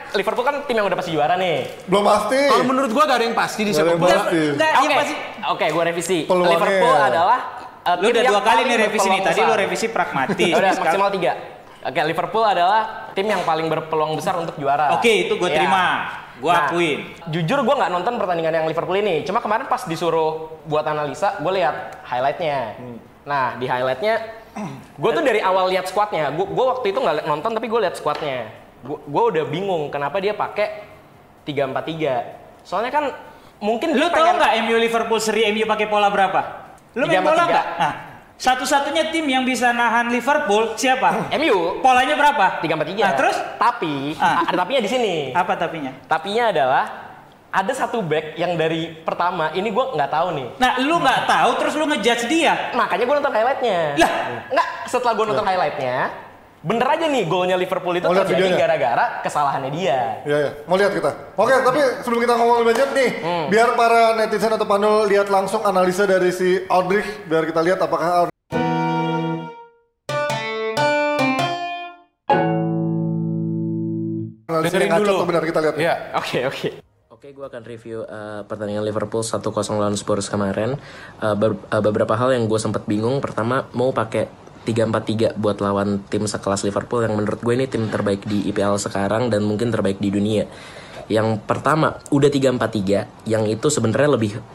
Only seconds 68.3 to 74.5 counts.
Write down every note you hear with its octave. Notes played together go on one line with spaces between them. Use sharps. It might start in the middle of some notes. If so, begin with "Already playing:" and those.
E3 B3 A#4
D4
A3
D4
C4
F4
A2 E3 F#4 A4 C#5 G#5